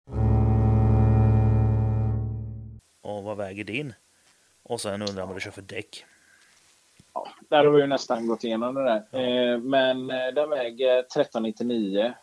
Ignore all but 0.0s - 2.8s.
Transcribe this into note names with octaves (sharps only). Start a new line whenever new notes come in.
C#2 A2